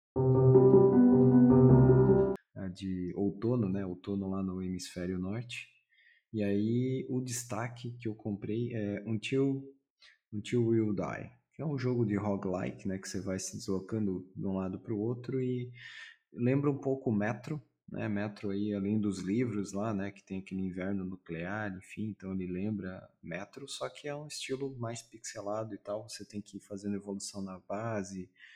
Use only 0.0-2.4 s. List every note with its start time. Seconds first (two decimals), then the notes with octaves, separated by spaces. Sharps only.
0.16 C3
0.35 C3
0.55 G3
0.73 G3
0.92 B3
1.12 C3
1.31 B3
1.50 C3
1.69 C2
1.89 G3
2.09 G3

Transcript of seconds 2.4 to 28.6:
de outono, né? Outono lá no hemisfério norte. E aí o destaque que eu comprei é Until, Until We'll Die, que é um jogo de roguelike, né? Que você vai se deslocando de um lado para o outro e lembra um pouco o Metro, né? Metro aí, além dos livros lá, né? Que tem aquele inverno nuclear, enfim, então ele lembra Metro, só que é um estilo mais pixelado e tal. Você tem que ir fazendo evolução na base,